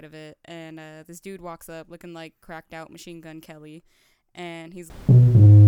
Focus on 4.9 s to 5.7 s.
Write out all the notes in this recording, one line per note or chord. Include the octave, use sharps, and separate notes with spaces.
B2
G#2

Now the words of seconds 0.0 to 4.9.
of it, and uh, this dude walks up looking like cracked out Machine Gun Kelly, and he's